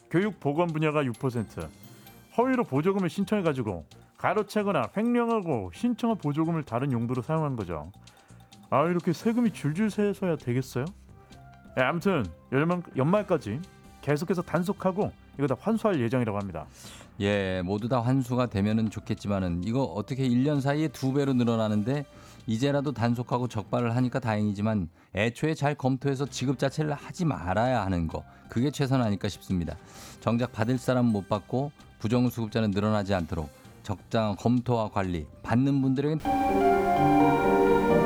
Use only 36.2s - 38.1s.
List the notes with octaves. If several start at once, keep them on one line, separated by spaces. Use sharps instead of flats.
C#4 G5
G3
F5
F4
D3 G5
C#4 A#4
G3
A#3 A#4
E3 D5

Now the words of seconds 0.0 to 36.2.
교육 보건 분야가 6%. 허위로 보조금을 신청해가지고 가로채거나 횡령하고 신청한 보조금을 다른 용도로 사용한 거죠. 아 이렇게 세금이 줄줄 새서야 되겠어요? 예, 아무튼 연말, 연말 까지 계속해서 단속하고 이거 다 환수할 예정이라고 합니다. 예, 모두 다 환수가 되면은 좋겠지만은 이거 어떻게 1년 사이에 두 배로 늘어나는데 이제라도 단속하고 적발을 하니까 다행이지만 애초에 잘 검토해서 지급 자체를 하지 말아야 하는 거 그게 최선 아닐까 싶습니다. 정작 받을 사람 못 받고 부정수급자는 늘어나지 않도록 적당한 검토와 관리 받는 분들에겐